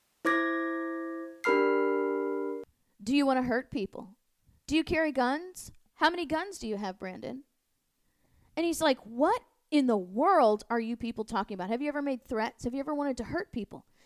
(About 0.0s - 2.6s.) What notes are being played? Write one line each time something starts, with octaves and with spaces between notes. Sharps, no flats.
E4 C5 D6 G#6 A#6
D4 G4 A#4 B5 F6 C7